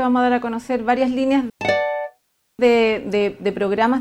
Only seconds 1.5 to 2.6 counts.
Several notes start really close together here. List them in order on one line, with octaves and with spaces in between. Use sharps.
A5 F#5 D5